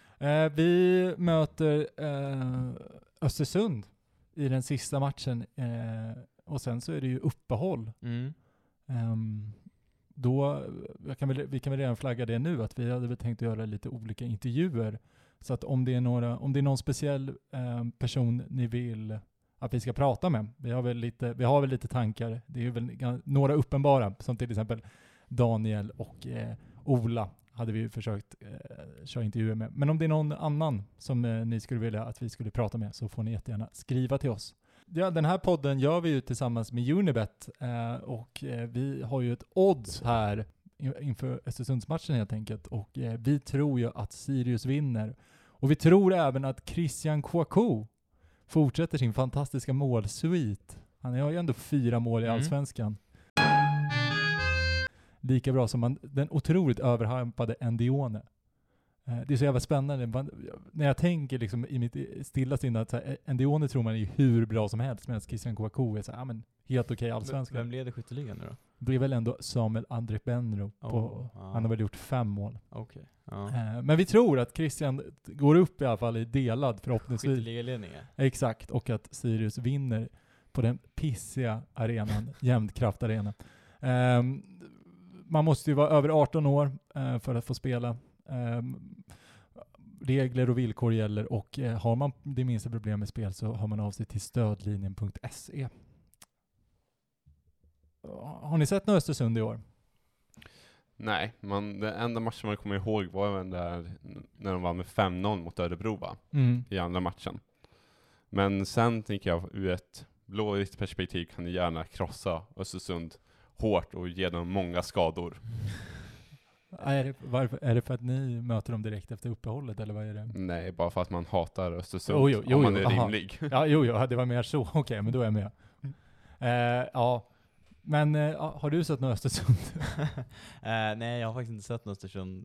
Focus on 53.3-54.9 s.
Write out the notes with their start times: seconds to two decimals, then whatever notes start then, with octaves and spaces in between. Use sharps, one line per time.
53.37 D3 G#5
53.90 B2 D4
54.10 D#3 G#4
54.39 E2 C5